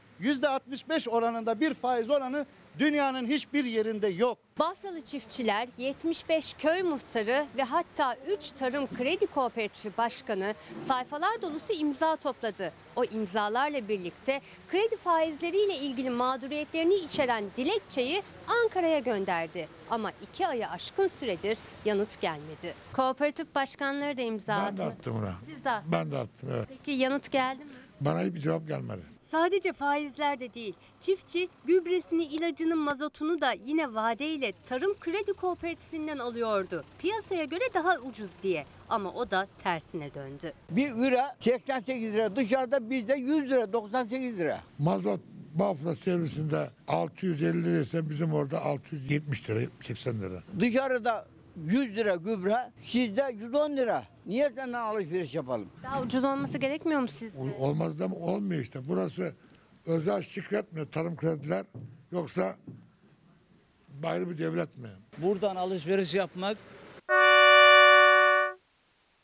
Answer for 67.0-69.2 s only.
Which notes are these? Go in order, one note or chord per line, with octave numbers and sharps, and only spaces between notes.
F#4 D5